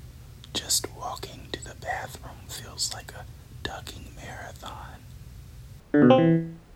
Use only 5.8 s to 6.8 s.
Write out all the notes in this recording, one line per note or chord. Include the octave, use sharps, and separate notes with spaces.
D3
B2
C4
E3